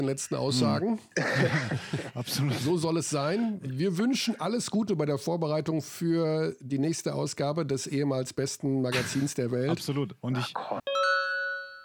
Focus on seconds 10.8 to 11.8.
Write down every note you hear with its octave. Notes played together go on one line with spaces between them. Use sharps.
C#5
E6
F#6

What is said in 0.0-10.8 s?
letzten Aussagen. Absolut. So soll es sein. Wir wünschen alles Gute bei der Vorbereitung für die nächste Ausgabe des ehemals besten Magazins der Welt. Absolut. Und ich